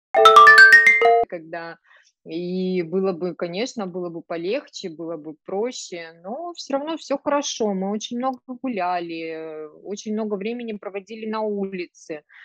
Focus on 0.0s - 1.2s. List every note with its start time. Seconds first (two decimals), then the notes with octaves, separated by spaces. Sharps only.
0.14 A4 E5 G5
0.25 E6
0.36 D6
0.47 A6
0.58 G6
0.73 A#6
0.87 C7
1.02 A#4 F5